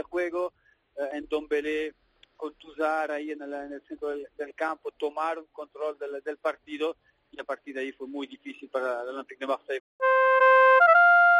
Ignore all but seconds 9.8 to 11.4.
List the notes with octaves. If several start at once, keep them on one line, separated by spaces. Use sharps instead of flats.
C5
C5
F5
E5
F5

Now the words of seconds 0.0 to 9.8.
juego, eh, en con Tuzar ahí en el, en el centro del, del campo, tomaron control del, del partido y a partir de ahí fue muy difícil para el Olympique de Marseille